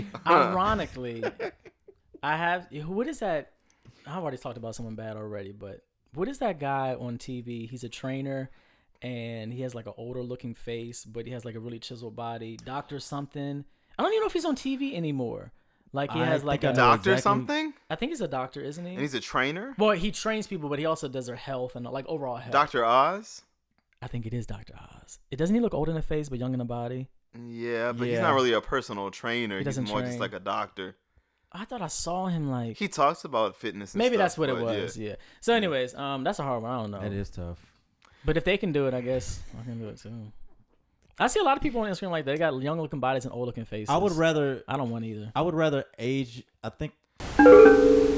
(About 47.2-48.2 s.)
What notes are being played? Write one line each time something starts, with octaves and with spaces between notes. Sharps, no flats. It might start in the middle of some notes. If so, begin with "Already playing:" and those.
D4
B4
G#4
A4
C#4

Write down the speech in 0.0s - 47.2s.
ironically. I have what is that? I've already talked about someone bad already, but what is that guy on TV? He's a trainer and he has like an older looking face, but he has like a really chiseled body. Doctor something. I don't even know if he's on TV anymore. Like he I has like a, Doctor exactly- something? I think he's a doctor, isn't he? And he's a trainer? well, he trains people, but he also does their health and like overall health. Dr. Oz? I think it is Doctor Oz. It doesn't he look old in the face but young in the body? Yeah, but he's not really a personal trainer. He's doesn't more just like a doctor. I thought I saw him like. He talks about fitness. And maybe stuff, that's what it but yeah. was. Yeah. So, anyways, um, that's a hard one. I don't know. That is tough. But if they can do it, I guess I can do it too. I see a lot of people on Instagram like they got young looking bodies and old looking faces. I would rather I don't want either. I would rather age. I think